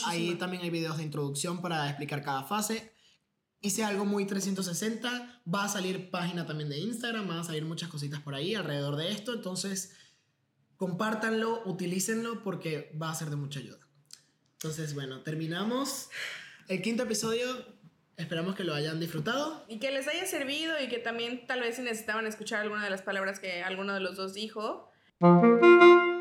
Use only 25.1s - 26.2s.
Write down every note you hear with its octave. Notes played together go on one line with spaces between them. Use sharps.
F3
A#3
F4
F4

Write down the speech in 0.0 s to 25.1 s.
Ahí también hay videos de introducción para explicar cada fase. Hice algo muy 360. Va a salir página también de Instagram. Van a salir muchas cositas por ahí alrededor de esto. Entonces, compártanlo, utilícenlo porque va a ser de mucha ayuda. Entonces, bueno, terminamos el quinto episodio. Esperamos que lo hayan disfrutado. Y que les haya servido y que también tal vez si necesitaban escuchar alguna de las palabras que alguno de los dos dijo,